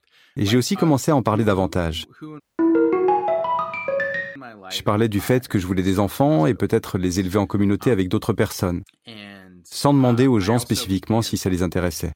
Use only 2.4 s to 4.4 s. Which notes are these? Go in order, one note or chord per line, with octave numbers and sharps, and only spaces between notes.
E4
A#4
F#4
G#5
E5
B5
D#6
D7
C#5
A6
A#6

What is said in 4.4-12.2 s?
Je parlais du fait que je voulais des enfants et peut-être les élever en communauté avec d'autres personnes. Sans demander aux gens spécifiquement si ça les intéressait.